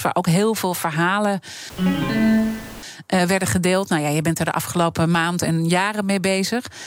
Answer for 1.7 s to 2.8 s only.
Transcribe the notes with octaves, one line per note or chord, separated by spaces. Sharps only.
F#3
C#4
D#3
C3
A3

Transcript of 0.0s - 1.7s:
Waar ook heel veel verhalen